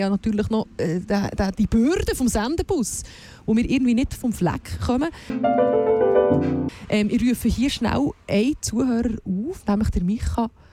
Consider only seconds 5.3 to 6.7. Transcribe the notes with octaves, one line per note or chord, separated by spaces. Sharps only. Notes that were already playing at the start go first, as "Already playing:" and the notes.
Already playing: B2 A3 C4
D5 F5
B4 D5
A4
A4
G4 B4
B4 D5
F2 D3 F3 C4